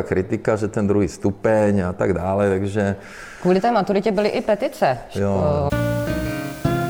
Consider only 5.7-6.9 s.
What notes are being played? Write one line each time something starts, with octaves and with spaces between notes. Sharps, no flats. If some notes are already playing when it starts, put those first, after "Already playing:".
A#1 D4
B1 E3 D#4
C#3
C3 E3 G#3 F4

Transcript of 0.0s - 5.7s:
kritika, že ten druhý stupeň a tak dále, takže... Kvůli té maturitě byly i petice. Jo,